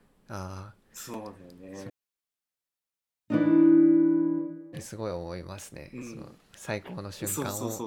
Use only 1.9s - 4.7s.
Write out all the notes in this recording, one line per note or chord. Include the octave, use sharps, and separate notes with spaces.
E3 D4 D#4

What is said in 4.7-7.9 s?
れ。すごい思いますね、うん。その最高の瞬間を